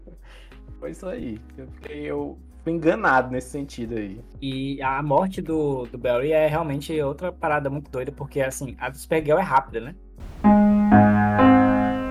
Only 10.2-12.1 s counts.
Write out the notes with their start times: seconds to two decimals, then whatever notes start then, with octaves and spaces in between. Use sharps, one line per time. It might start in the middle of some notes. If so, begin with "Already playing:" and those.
10.44 G#3
10.92 G#2
11.39 C4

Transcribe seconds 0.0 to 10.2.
Foi isso aí. Eu fiquei, eu enganado nesse sentido aí. E a morte do, do Barry é realmente outra parada muito doida, porque assim, a do Supergirl é rápida, né?